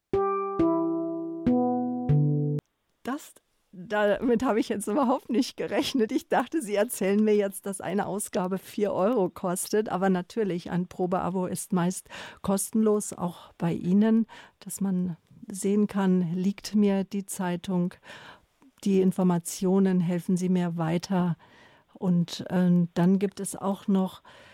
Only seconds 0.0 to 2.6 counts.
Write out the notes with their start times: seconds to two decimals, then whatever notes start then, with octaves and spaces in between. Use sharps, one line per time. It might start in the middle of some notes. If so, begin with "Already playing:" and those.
0.14 G4
0.59 E4
1.47 B3
2.09 D3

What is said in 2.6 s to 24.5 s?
das damit habe ich jetzt überhaupt nicht gerechnet. Ich dachte, Sie erzählen mir jetzt, dass eine Ausgabe 4 Euro kostet. Aber natürlich, ein Probeabo ist meist kostenlos, auch bei Ihnen, dass man sehen kann, liegt mir die Zeitung, die Informationen helfen Sie mir weiter. Und äh, dann gibt es auch noch,